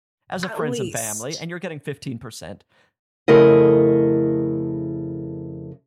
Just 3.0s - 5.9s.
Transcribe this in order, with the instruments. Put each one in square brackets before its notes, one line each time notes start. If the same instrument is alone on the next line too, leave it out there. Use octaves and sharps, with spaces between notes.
[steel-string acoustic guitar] F2 C#3 A3 E4 A#4 D#5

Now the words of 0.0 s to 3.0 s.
as a friends least. and family, and you're getting 15%.